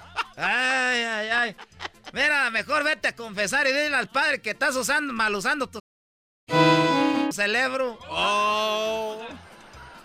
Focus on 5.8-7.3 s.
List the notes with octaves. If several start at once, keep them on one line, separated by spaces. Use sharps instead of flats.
D#3 E4 B4
C#4 D#4